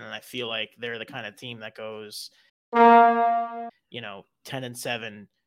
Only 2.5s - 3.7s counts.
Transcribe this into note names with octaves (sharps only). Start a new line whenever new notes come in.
A#3